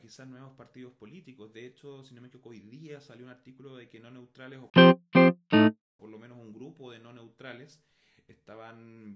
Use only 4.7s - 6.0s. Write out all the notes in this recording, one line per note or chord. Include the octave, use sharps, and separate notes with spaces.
F3 C4 G4 C5
F3 C4 G4 C5
A2 A3 D#4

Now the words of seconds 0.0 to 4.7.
quizás nuevos partidos políticos. De hecho, si no me equivoco, hoy día salió un artículo de que no neutrales, o